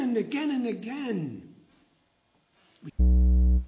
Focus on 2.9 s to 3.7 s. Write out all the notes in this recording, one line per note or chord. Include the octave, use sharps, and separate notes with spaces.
B1